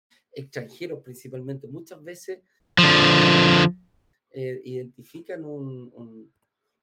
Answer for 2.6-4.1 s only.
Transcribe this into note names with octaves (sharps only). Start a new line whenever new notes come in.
D3 F3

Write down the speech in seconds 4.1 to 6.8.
eh, identifican un,